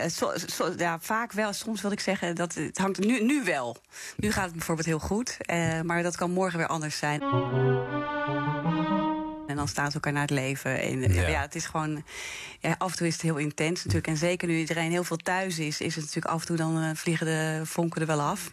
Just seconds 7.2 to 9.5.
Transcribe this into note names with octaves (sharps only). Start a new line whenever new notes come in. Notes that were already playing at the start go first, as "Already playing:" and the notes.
Already playing: C#4
B2
C3 B3
D4
C#3
D3
E3 D#4
F3
G3